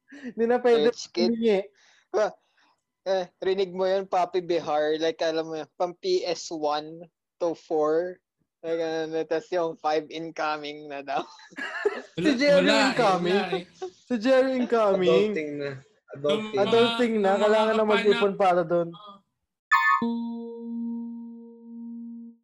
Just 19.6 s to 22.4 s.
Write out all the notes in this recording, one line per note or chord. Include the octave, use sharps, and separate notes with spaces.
A#5 C6 C#6 D#6 A6
A#3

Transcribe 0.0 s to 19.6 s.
Hindi na pwede Rich kid. humingi. Eh, rinig mo yun, Papi Bihar. Like, alam mo yun, pang PS1 to 4. Like, ano, tapos yung 5 incoming na daw. Si Jerry wala, incoming. wala eh. Si Jerry incoming. Adulting na. Adulting. Adulting na. Kailangan na mag-ipon para doon.